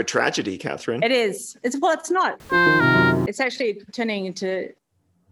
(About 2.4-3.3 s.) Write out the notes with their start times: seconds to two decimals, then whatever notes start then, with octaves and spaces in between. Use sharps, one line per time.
2.52 F3 C5
2.66 D#3
2.80 C3 A#4
2.94 F#2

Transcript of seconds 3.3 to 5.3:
It's actually turning into.